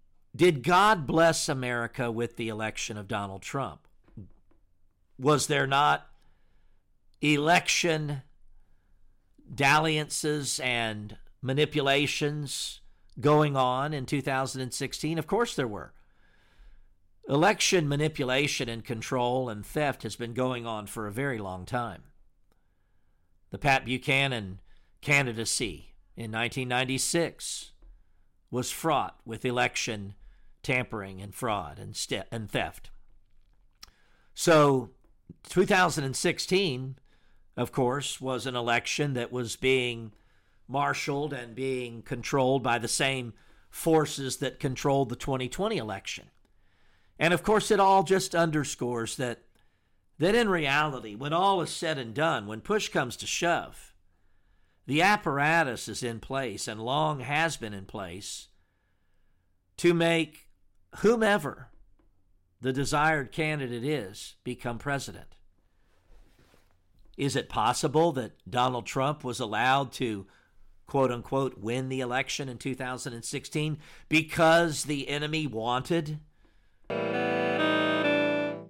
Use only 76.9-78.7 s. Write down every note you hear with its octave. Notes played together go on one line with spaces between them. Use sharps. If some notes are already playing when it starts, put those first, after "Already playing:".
Already playing: A2 E3 G3 A#3
B3
D#4
D4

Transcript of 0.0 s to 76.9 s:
did God bless America with the election of Donald Trump? Was there not election dalliances and manipulations going on in 2016? Of course there were. Election manipulation and control and theft has been going on for a very long time. The Pat Buchanan candidacy in 1996 was fraught with election tampering and fraud and, and theft. So, 2016, of course, was an election that was being marshaled and being controlled by the same forces that controlled the 2020 election. And of course, it all just underscores that, that in reality, when all is said and done, when push comes to shove, the apparatus is in place and long has been in place to make whomever the desired candidate is become president. Is it possible that Donald Trump was allowed to, quote unquote, win the election in 2016 because the enemy wanted